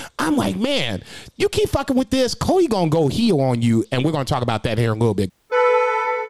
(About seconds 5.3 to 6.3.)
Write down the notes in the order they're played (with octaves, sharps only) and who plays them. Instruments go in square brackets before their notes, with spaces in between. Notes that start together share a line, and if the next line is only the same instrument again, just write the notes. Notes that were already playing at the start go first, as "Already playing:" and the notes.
[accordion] A4 [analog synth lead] B4